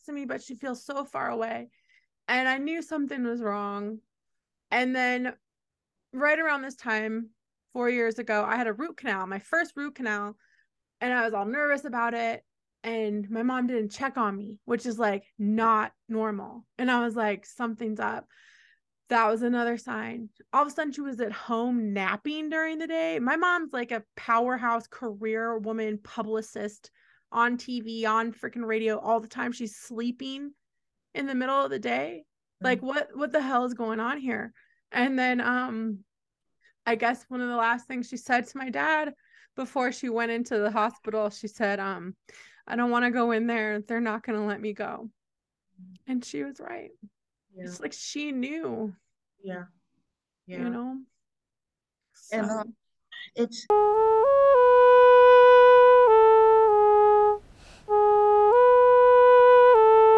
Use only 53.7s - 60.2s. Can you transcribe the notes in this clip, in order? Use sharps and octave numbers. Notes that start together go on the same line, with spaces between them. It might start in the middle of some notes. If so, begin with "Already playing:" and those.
Already playing: G#4
A4
C#5
B4
A4
G#4
G#4
B4
A4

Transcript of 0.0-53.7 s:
to me, but she feels so far away. And I knew something was wrong. And then right around this time, 4 years ago, I had a root canal, my first root canal, and I was all nervous about it. And my mom didn't check on me, which is like not normal. And I was like, something's up that was another sign. All of a sudden, she was at home napping during the day. My mom's like a powerhouse career woman, publicist on TV, on freaking radio all the time. She's sleeping in the middle of the day. Like, what what the hell is going on here? And then um I guess one of the last things she said to my dad before she went into the hospital, she said, um, I don't want to go in there. They're not gonna let me go. And she was right. Yeah. It's like she knew, Yeah. Yeah. you know. And um, it's